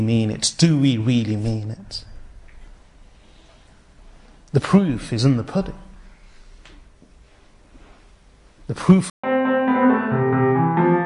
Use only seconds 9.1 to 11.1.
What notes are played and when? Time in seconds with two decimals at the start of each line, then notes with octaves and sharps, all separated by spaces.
9.23 C4
9.45 C4
9.67 B3
9.74 C4
9.81 B3
9.90 A3
10.11 C3
10.32 C3
10.55 E3
10.77 F3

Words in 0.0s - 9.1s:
mean it? Do we really mean it? The proof is in the pudding. The proof